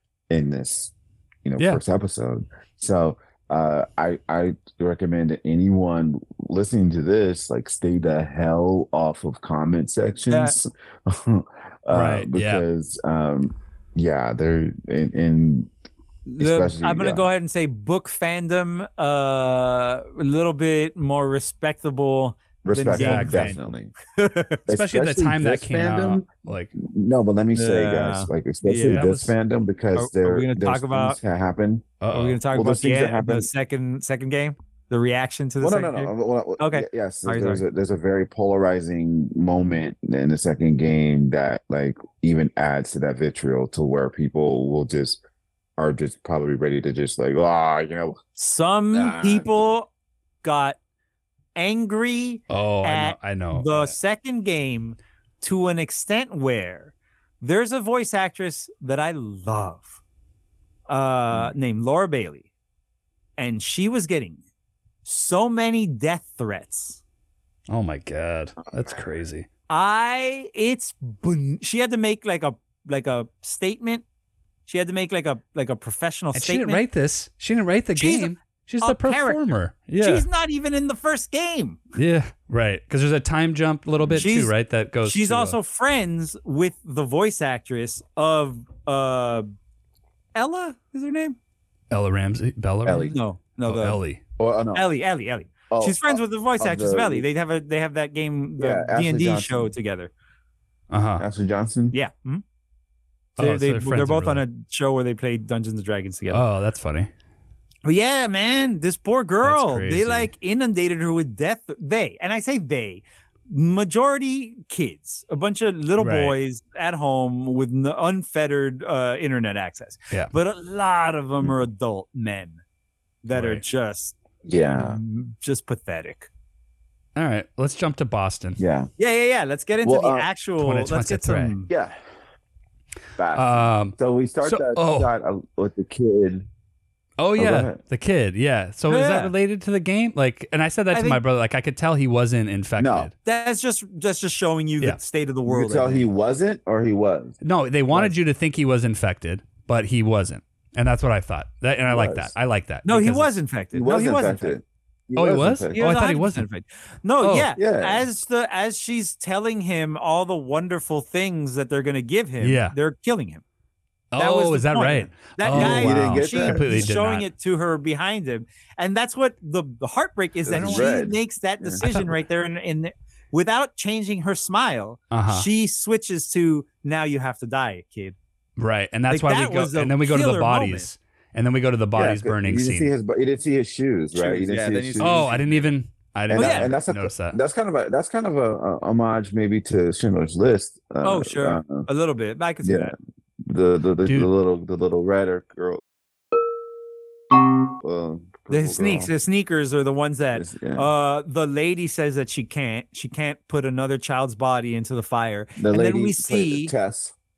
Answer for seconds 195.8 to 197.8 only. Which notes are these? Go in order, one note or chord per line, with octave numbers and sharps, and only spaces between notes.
A#4
C3 F#5 A#5 C#6